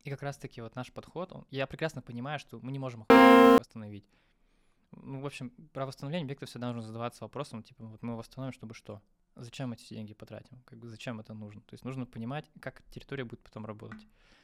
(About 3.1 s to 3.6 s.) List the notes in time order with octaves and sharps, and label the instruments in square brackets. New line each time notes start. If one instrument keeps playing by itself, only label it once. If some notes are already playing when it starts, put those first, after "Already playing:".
Already playing: [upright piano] A#3 C4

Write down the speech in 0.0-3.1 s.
И как раз-таки вот наш подход, он, я прекрасно понимаю, что мы не можем их